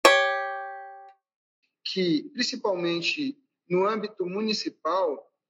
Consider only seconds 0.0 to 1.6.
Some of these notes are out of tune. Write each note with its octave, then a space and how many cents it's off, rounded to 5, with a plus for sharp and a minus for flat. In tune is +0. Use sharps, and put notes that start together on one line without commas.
G4 +0 C#5 +0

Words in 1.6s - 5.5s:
que, principalmente no âmbito municipal,